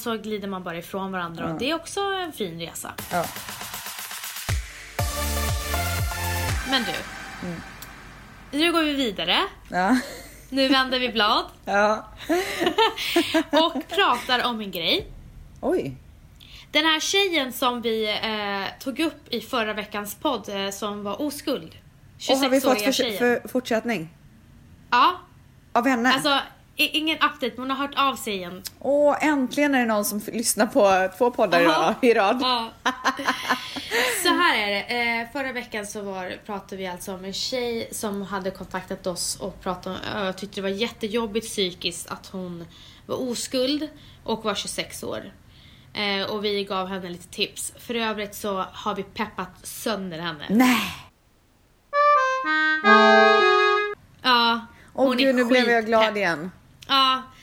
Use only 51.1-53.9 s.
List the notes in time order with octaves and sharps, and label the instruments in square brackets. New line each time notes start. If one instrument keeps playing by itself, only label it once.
[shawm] D5
C5
D#4
[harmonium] A3 G5 [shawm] G#4
[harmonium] F#4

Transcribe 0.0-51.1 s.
så glider man bara ifrån varandra och det är också en fin resa. Ja. Men du. Mm. Nu går vi vidare. Ja. Nu vänder vi blad ja. och pratar om en grej. Oj. Den här tjejen som vi eh, tog upp i förra veckans podd eh, som var oskuld. Och har vi fått 26-åriga för, tjejen. för fortsättning? Ja, Av henne? alltså ingen update men hon har hört av sig igen. Åh, äntligen är det någon som lyssnar på två poddar Ja. i rad. Ja. Så här är det. Eh, förra veckan så var, pratade vi alltså om en tjej som hade kontaktat oss och pratade om, äh, tyckte det var jättejobbigt psykiskt att hon var oskuld och var 26 år. Eh, och vi gav henne lite tips. För övrigt så har vi peppat sönder henne. Nej!